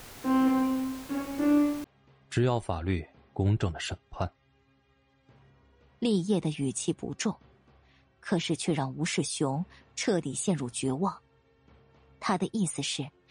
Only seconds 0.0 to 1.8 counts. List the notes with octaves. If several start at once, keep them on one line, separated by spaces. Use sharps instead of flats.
C4
C#4
D4